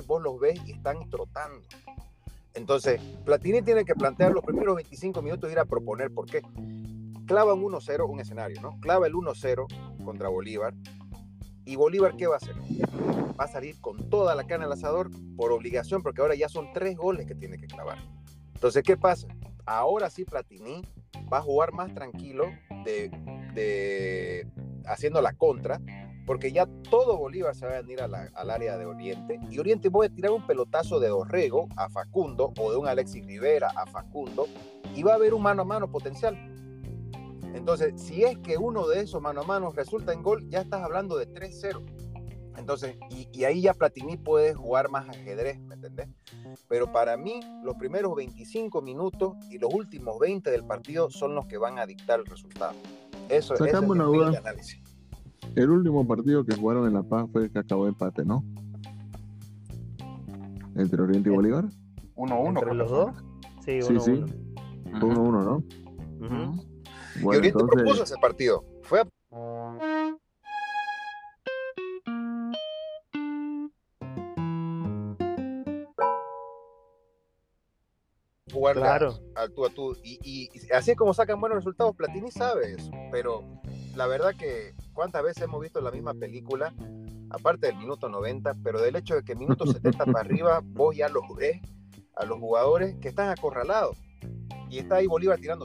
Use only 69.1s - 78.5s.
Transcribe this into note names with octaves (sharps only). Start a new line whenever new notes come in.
A#2
D#4
G#5
C5
F#4
A#3
D#5
D4
C3
F4
E3
G#2
F4
C4
D4
A#4 C#5 G#5 B5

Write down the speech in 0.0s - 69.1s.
vos los ves y están trotando. Entonces, Platini tiene que plantear los primeros 25 minutos ir a proponer por qué. Clava un 1-0, un escenario, ¿no? Clava el 1-0 contra Bolívar. ¿Y Bolívar qué va a hacer? Va a salir con toda la cana al asador por obligación, porque ahora ya son tres goles que tiene que clavar. Entonces, ¿qué pasa? Ahora sí Platini va a jugar más tranquilo de, haciendo la contra, porque ya todo Bolívar se va a venir al área de Oriente y Oriente puede tirar un pelotazo de Orrego a Facundo o de un Alexis Rivera a Facundo y va a haber un mano a mano potencial. Entonces, si es que uno de esos mano a mano resulta en gol, ya estás hablando de 3-0. Entonces, y, ahí ya Platini puede jugar más ajedrez, ¿me entendés? Pero para mí, los primeros 25 minutos y los últimos 20 del partido son los que van a dictar el resultado. Eso, es el análisis. El último partido que jugaron en La Paz fue el que acabó de empate, ¿no? Entre Oriente y Bolívar. 1-1. ¿Entre los dos? Sí, 1-1. Sí, sí. 1-1, ¿no? Y Oriente propuso ese partido. Fue a